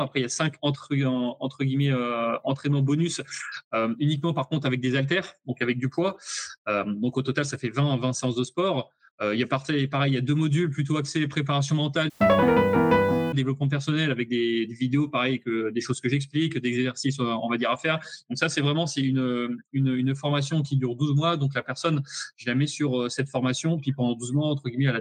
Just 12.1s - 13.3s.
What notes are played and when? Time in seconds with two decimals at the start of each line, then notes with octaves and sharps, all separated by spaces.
12.20 G2 E5
12.30 C#5
12.38 E3 B4
12.42 B3
12.48 A#4
12.56 G2 B4
12.73 E3 B3 A#4
12.91 G2 B4
13.08 E3 B3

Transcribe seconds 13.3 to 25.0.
développement personnel, avec des, des vidéos, pareil que des choses que j'explique, des exercices, euh, on va dire à faire. Donc ça, c'est vraiment c'est une, une, une formation qui dure 12 mois. Donc la personne, je la mets sur euh, cette formation, puis pendant 12 mois, entre guillemets, elle a